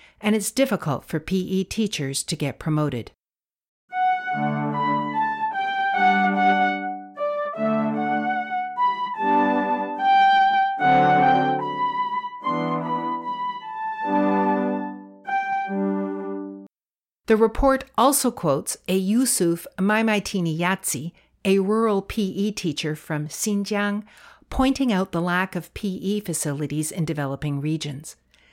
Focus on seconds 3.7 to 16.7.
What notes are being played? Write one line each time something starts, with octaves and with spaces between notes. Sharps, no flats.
F#5
D3 A3 D4
B5
A5
G5
G3 D4 F#5
F#5
D5
D3 A3 D4 E5
F#5
B5
G3 B3 D4 A5
G5
D3 F#3 C4 F#5
G5
B5
E3 B3 D4 C6
B5
B5
A5
G3 B3 D4
G5
G3 D4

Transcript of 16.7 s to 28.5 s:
The report also quotes a Yusuf Maimaitini Yatsi, a rural PE teacher from Xinjiang, pointing out the lack of PE facilities in developing regions.